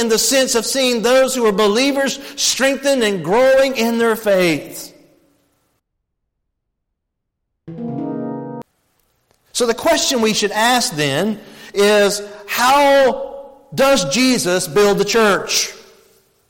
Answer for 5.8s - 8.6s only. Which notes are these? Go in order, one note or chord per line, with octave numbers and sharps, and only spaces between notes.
E3
A#3
C#3
D#4